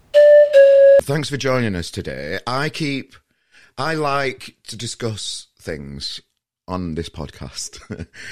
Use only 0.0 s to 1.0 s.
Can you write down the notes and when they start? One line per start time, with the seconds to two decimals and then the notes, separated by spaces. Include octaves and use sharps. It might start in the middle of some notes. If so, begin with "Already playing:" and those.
0.14 D5
0.54 C#5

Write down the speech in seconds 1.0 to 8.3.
Thanks for joining us today. I keep, I like to discuss things on this podcast,